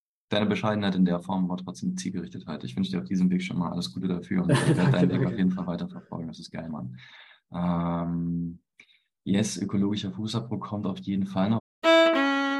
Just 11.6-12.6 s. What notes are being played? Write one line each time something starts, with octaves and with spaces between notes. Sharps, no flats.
E4
C#4